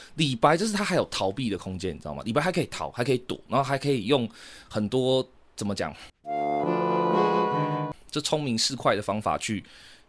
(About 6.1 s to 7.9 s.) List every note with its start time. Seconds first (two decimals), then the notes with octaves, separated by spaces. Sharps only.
6.26 D2 F5
6.66 F3 D4 B4
7.11 G#3 F#4 G#4
7.51 D3 D#3